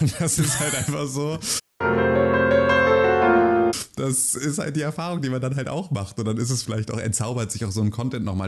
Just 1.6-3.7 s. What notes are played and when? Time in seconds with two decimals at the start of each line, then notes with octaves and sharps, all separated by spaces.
1.80 F2 C3 F#3 A3 A#4
1.98 C5
2.15 C#5
2.34 C5
2.51 C#5
2.69 C5
2.87 A4
3.04 F#4
3.22 A1 A2 F3 A#3 F4